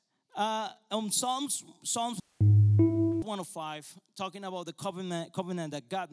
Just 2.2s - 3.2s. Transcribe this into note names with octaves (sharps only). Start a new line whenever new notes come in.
G#2
E4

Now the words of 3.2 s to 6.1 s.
105, talking about the covenant, covenant that God